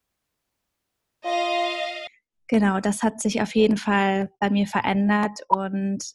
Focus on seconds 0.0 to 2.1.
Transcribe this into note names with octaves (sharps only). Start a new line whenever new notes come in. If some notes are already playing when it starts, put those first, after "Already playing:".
F4 D#5 F5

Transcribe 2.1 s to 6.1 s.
Genau, das hat sich auf jeden Fall bei mir verändert. Und